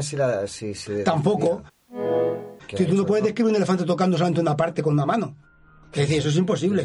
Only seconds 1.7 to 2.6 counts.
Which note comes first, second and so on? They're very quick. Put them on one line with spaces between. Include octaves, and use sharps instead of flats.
B3 G#3 A#2 E3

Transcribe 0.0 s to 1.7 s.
si la... Si, si tampoco.